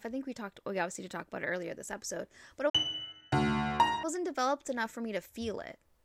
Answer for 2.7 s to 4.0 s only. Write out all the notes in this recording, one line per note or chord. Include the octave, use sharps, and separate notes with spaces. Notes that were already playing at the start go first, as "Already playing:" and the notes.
F#7
D2
A#5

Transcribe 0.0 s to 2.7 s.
I think we talked we obviously did talk about it earlier this episode but it